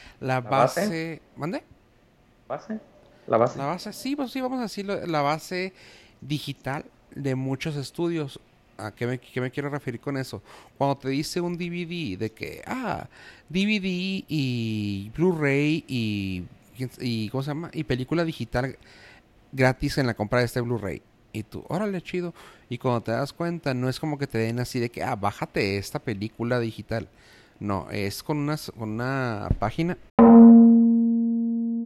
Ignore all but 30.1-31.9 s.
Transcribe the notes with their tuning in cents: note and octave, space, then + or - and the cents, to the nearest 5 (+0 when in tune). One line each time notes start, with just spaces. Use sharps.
A#3 -15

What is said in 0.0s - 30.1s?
la, ¿La base, base? ¿mande? ¿Base? La base. La base, sí, pues sí, vamos a decirlo, la base digital de muchos estudios. ¿A qué me, qué me, quiero referir con eso? Cuando te dice un DVD de que, ah, DVD y Blu-ray y, y, ¿cómo se llama? Y película digital gratis en la compra de este Blu-ray. Y tú, órale, chido. Y cuando te das cuenta, no es como que te den así de que, ah, bájate esta película digital. No, es con una, con una página.